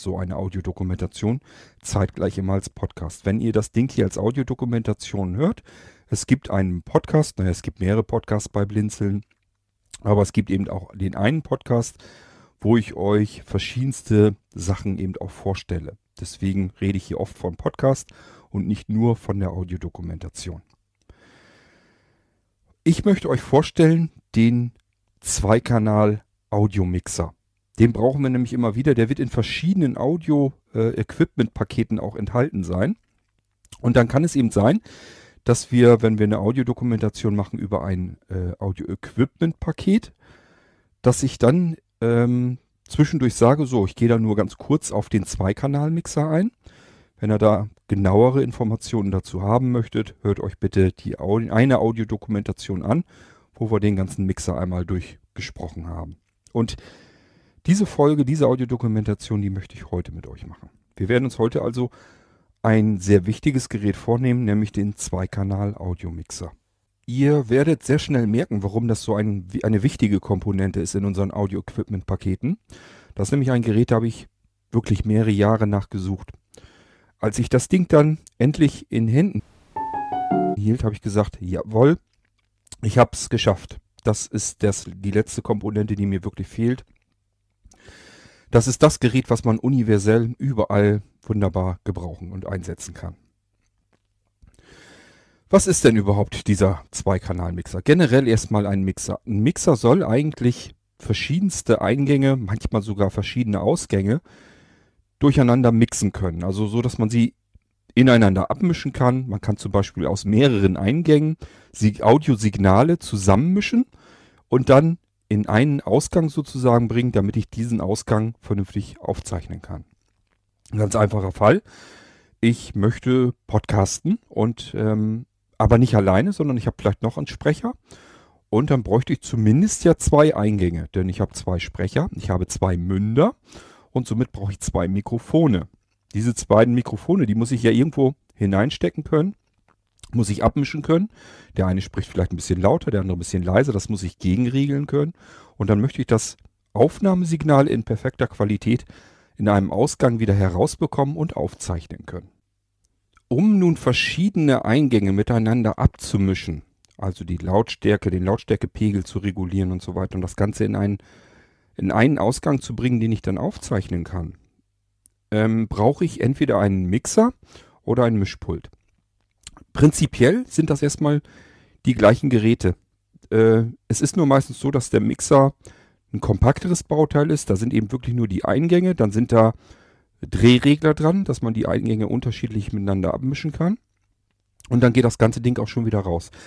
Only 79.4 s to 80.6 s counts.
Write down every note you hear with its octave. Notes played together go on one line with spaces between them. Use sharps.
A5
G#5
F#5
D3 F#3 F5